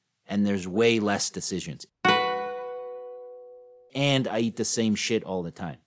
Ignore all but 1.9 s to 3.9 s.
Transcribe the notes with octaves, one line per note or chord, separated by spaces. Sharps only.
F#4 B4